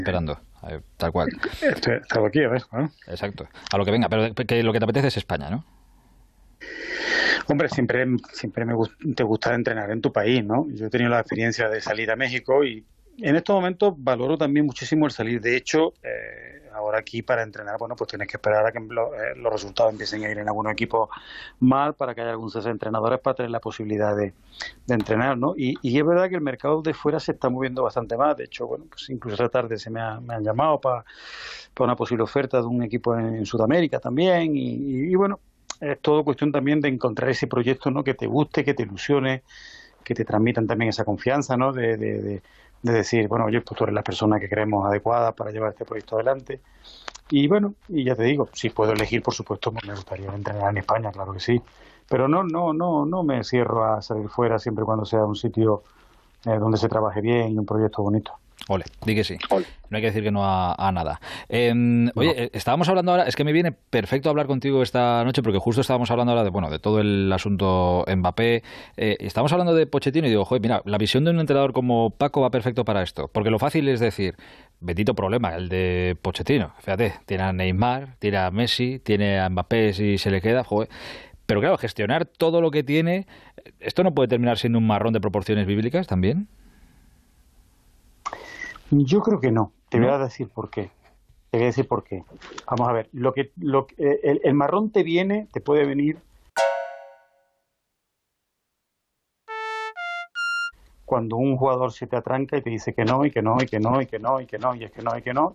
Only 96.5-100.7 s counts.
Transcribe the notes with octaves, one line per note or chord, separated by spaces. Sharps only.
C#5 E5 F5 G5 A#5 F#6
A4
F5
F6